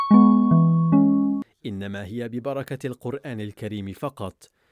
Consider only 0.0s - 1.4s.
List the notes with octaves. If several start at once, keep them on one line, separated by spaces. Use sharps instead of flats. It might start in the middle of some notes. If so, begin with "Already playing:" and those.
Already playing: C#6
G#3 B3
E3
G#3 C#4